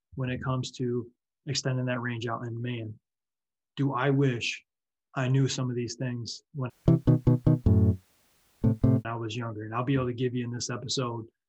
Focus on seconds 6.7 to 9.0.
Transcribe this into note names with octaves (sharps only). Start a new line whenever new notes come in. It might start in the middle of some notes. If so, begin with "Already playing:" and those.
C3 E3
B2 D#3
B2 D#3
B2 D#3
F#2 A2
A2 C3
A2 C3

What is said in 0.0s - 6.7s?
when it comes to extending that range out. And man, do I wish I knew some of these things when